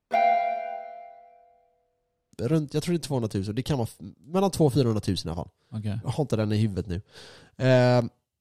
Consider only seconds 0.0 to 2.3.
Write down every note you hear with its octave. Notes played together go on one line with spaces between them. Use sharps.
B4 E5 F5 G5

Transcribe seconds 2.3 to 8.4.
Runt, jag tror det är 200 000, det kan vara f- mellan 200 och 400 000 i alla fall. Okej. Jag har inte den i huvudet nu. Eh,